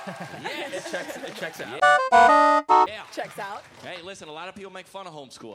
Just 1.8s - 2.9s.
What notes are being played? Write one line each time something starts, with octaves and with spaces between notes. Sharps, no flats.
D5 F#5
C5
A#3 B4 F#5
D4 D#5
D#4 F#4 A4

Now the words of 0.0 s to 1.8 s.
Yes. Checks, it checks out.